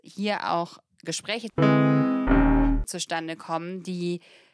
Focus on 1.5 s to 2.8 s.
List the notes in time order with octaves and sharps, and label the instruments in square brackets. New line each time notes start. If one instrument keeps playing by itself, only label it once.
[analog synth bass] D3 [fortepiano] E3 G#3 [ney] C4
[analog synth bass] D#1 [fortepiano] A1 D#2 [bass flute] C#4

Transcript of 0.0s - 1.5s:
hier auch Gespräche